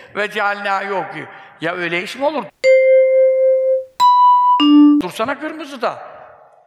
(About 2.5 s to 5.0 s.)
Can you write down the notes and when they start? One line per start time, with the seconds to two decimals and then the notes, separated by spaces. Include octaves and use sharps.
2.64 C5
4.00 B5
4.60 D4